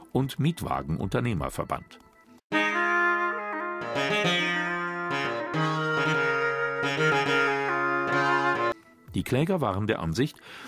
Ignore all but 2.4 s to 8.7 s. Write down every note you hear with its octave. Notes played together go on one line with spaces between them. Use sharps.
G#3 D#4
F4
A#4
G#4
D#4
F4
A#2
C#5
C#3 D#5
G#3 D#5
F3
D#4
D#4
F4
C#3
A#2
D#4
F4
D#3 G#4
A#4
C#3
D#3
C#3
C#3
D#3 A#4
C#3 G#4
C#3 A#4
G#4
F4
A#2
C#3
A#2